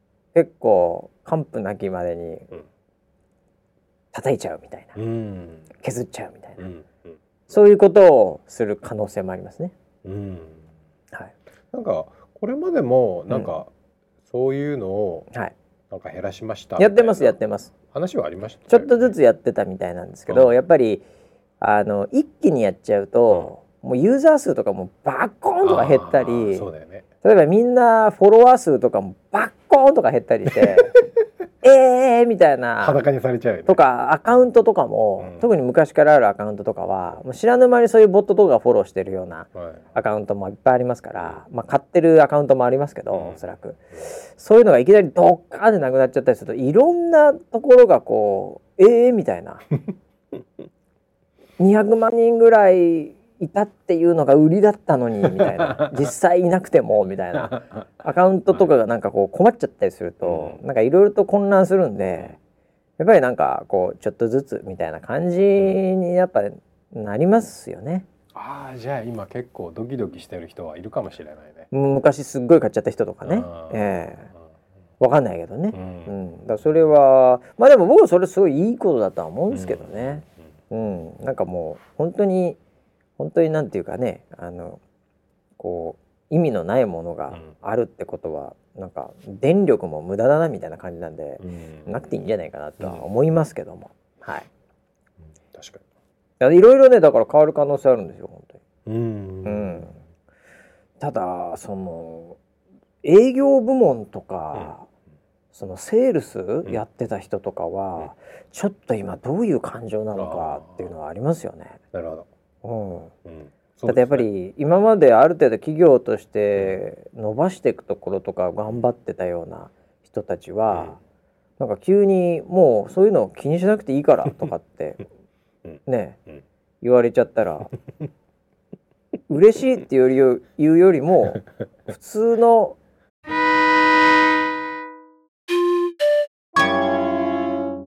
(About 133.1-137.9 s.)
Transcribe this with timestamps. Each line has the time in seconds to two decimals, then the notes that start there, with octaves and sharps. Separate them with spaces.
133.29 D#4 B4
135.49 F4
136.00 D5
136.56 F#2 G3 C#4 E4 F4 C#6 G#6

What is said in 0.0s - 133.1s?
う結構完膚なきまでに叩いちゃうみたいな、うん、削っちゃうみたいな、そういうことをする可能性もありますね。うん。はい、なんかこれまでもなんか、そういうのをなんか減らしましたやってますやってます。話はありました、ね、ちょっとずつやってたみたいなんですけど、やっぱりあの一気にやっちゃうと、もうユーザー数とかもバッコーンとか減ったりそうだよ、ね、例えばみんなフォロワー数とかもバッコーンとか減ったりしてええー、みたいな。裸にされちゃう、ね、とかアカウントとかも、うん、特に昔からあるアカウントとかはもう知らぬ間にそういうボットとかフォローしてるようなアカウントもいっぱいありますから、まあ、買ってるアカウントもありますけど、うん、おそらく。そういうのがいきなりドッカーでなくなっちゃったりするといろんなところがこうええー、みたいな。200万人ぐらいいたっていうのが売りだったのにみたいな。実際いなくてもみたいな。アカウントとかがなんかこう困っちゃったりすると、なんかいろいろと混乱するんでやっぱりなんかこうちょっとずつみたいな感じにやっぱなりますよね。ああじゃあ今結構ドキドキしてる人はいるかもしれないね。昔すっごい買っちゃった人とかね。ええ。ー、わかんないけどね。うん、うん、だそれはまあでも僕はそれすごいいいことだとは思うんですけどね。うん、うん、なんかもう本当に本当になんていうかねあのこう意味のないものがあるってことは、うん、なんか電力も無駄だなみたいな感じなんで、うん、なくていいんじゃないかなとは思いますけども、うん、はい、確かに。いろいろねだから変わる可能性あるんですよ本当に。うん、うん、ただその営業部門とか、うん、そのセールスやってた人とかは、うん、ちょっと今どういう感情なのかっていうのはありますよね。なるほど。うん。だってやっぱり今まである程度企業として伸ばしていくところとか頑張ってたような人たちは、なんか急にもうそういうの気にしなくていいからとかってね、言われちゃったら嬉しいっていうより言うよりも普通の